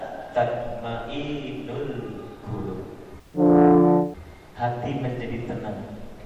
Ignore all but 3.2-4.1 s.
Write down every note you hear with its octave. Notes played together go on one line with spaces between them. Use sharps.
D3 F3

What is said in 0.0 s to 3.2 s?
tatmainul qulub.